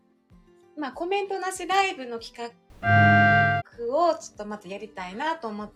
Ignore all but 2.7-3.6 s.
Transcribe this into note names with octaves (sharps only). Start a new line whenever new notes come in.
G#2 D3 G4 F5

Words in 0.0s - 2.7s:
まあ、コメントなしライブの企